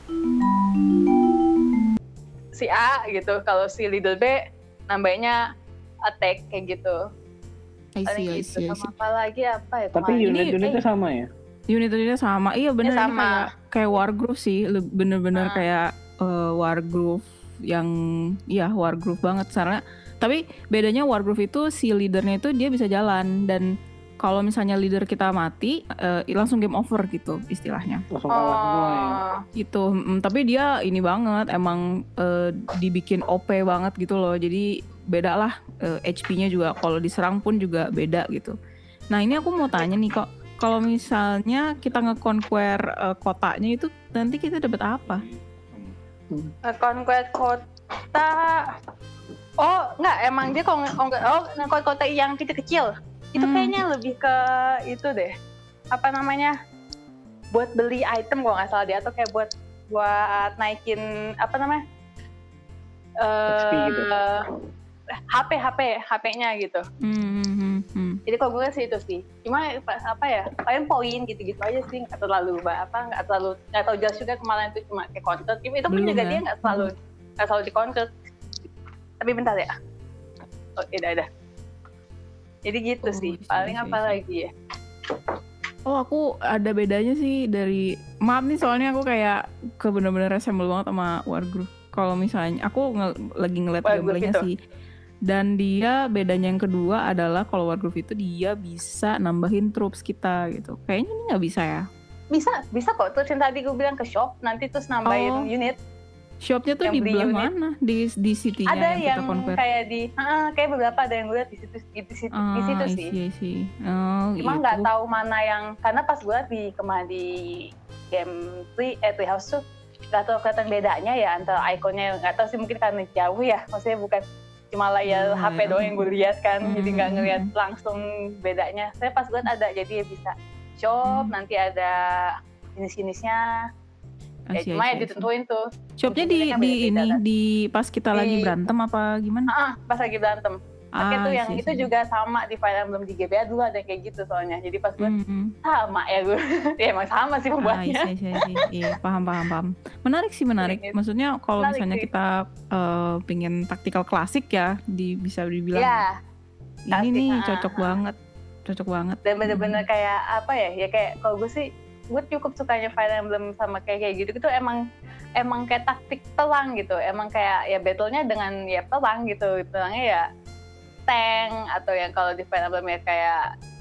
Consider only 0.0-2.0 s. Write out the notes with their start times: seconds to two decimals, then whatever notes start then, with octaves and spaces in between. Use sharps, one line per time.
0.09 E4
0.24 B3
0.40 G3 B5
0.58 G3
0.75 D4
0.90 F4
1.06 B3 G5
1.23 E4
1.40 E4
1.56 B3
1.73 A3